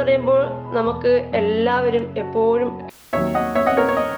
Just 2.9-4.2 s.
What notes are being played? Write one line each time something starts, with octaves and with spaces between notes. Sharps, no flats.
D#2 D#3 F#3 C#5 E5
D#5 F#5
C#5 E5
D#5 F#5
A#4 C#5
C#5
D#5